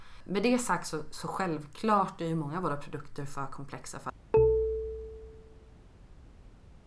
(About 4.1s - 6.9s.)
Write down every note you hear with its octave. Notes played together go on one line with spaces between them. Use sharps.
B1 A4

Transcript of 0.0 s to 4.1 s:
Med det sagt så, så självklart är ju många av våra produkter för komplexa för